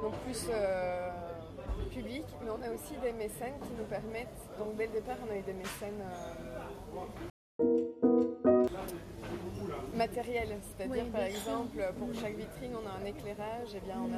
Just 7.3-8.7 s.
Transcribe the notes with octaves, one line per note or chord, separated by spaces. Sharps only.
B3 E4 A#4
B3 E4 A#4
B3 F#4 B4 D#5